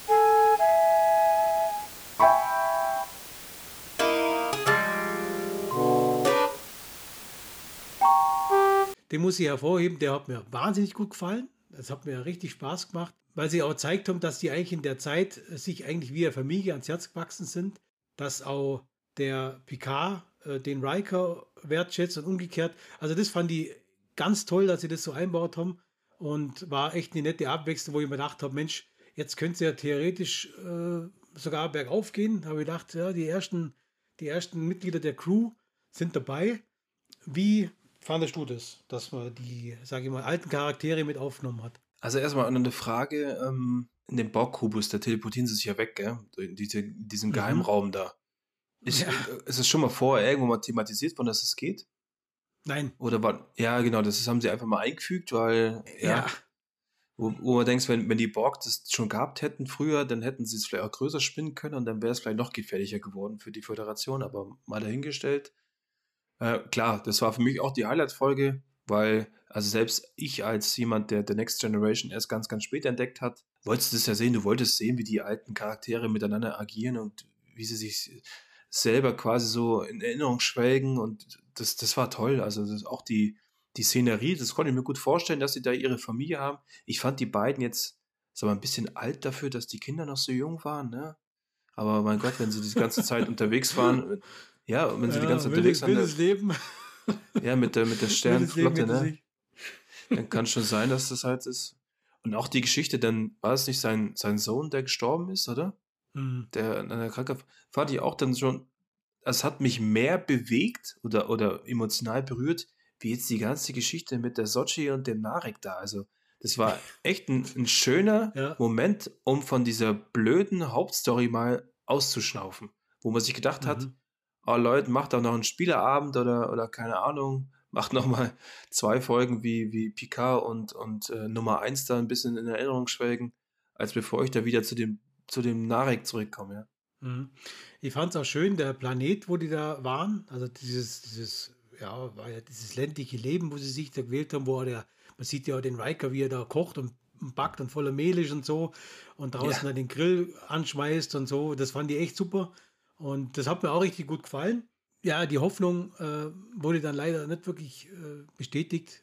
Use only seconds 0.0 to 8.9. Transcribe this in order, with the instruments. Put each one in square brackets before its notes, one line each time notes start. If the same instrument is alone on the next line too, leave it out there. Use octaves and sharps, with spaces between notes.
[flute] A4 [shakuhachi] G#5
[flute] E5 [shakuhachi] G#5
[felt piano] E5 G5 G#5 B5 C#6
[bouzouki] A#3 D#4 E4
G#4
[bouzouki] F3 G3 G#3 [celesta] E6 A6
[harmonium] B2 D3 [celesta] C6
[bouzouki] D4 D#4 B4 [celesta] G#4 C#5
[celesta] G5 A#5 C#6
[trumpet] G4